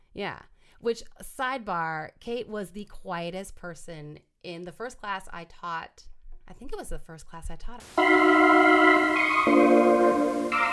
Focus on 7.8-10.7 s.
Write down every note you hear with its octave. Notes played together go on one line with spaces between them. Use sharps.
D#4 F#4 E5 F5 B5 C6
C6 C#6 D#6
A#3 D4 F4 C5
F5 A#5 C6 D6 E6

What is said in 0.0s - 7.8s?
Yeah. Which sidebar, Kate was the quietest person in the first class I taught. I think it was the first class I taught.